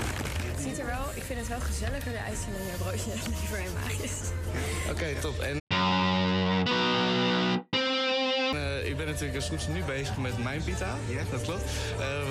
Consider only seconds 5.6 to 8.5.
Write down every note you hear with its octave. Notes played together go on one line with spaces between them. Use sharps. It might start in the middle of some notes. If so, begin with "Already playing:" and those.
F#2
F#3 B3
C4